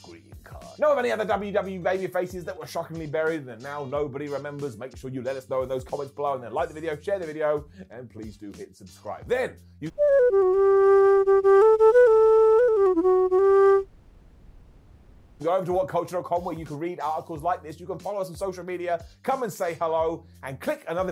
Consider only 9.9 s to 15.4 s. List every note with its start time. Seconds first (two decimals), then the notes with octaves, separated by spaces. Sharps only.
9.98 D5
10.09 C#5
10.19 B4
10.31 G4
10.42 F#4
10.54 G4
11.26 G4
11.43 G4
11.62 A4
11.79 A4
11.93 B4
12.07 A4
12.59 B4
12.68 A4
12.77 G4
12.86 F#4
12.95 E4
13.03 F#4
13.30 F#4
13.39 G4